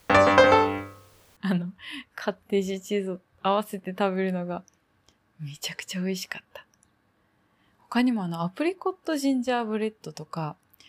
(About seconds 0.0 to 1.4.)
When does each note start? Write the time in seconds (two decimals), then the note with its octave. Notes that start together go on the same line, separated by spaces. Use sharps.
0.10 G2 D5
0.27 G2
0.38 C5
0.44 G2
0.52 A4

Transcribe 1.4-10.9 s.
あの、カッテージチーズを合わせて食べるのがめちゃくちゃ美味しかった。他にもあの、アプリコットジンジャーブレッドとか、